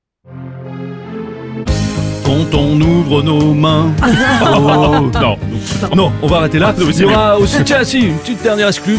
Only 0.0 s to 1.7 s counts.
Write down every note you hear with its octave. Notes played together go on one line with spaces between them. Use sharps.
F2 C3 F3
G#4
E2 C3 E3 A3 A4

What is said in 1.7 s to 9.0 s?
Quand on ouvre nos mains. Oh. Non. Non, on va arrêter là. Ah, Il y aura aussi, tiens, si, une petite dernière exclue.